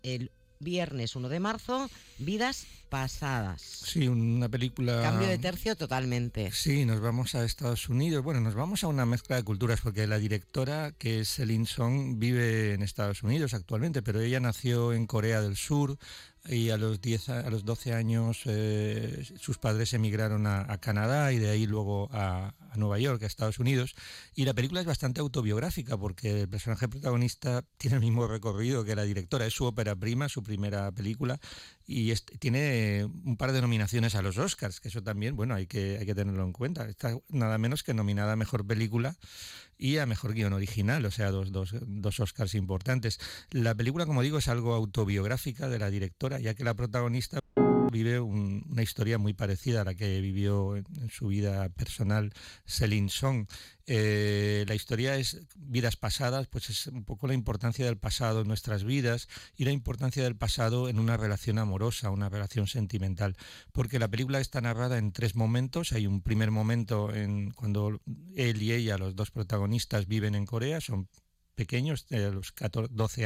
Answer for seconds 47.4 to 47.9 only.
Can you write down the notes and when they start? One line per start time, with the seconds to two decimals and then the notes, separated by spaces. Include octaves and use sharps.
47.57 C#2 B2 F#3 G#4